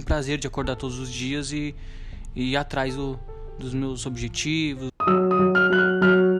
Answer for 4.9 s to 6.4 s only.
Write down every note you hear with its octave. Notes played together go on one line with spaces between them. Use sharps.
D#6
F#3 E6
D#6
F#3
F6
F#3 F#6
F6
F#3 F6